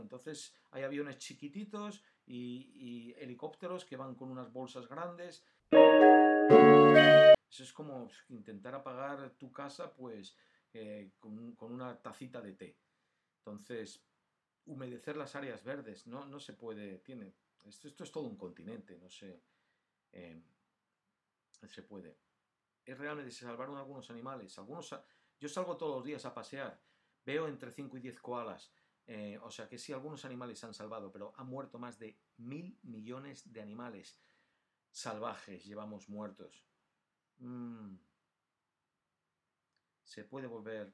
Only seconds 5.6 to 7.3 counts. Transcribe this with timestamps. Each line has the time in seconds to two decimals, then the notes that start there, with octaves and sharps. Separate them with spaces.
5.73 D#4 A#4 C#5 A#5
6.00 G#4 F#5 G#6
6.50 D3 A#3 F#4 A4 C#5 F#5
6.94 D#5 G6 C#7 F#7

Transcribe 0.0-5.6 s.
Entonces hay aviones chiquititos y, helicópteros que van con unas bolsas grandes.